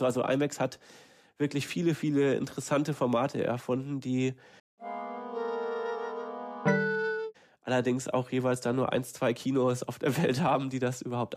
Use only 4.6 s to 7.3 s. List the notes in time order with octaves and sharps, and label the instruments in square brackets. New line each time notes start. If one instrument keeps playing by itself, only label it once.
[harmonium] G#3 A#3 B3 [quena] F5
[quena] A4 [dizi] A#4
[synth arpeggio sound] D#3 G3 B6 [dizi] A4 [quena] F#6